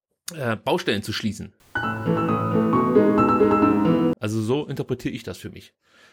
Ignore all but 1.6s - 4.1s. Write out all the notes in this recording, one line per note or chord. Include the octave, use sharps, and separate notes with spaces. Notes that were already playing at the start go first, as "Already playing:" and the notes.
F#6
A2 E6
E3 A3
E6
A2 D#6
E3 A3
B2 C#6
G#3 D#4
B2 E6
E6
G#3 D#4
E6
G#2 E6
E3 B3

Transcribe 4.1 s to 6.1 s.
Also so interpretiere ich das für mich.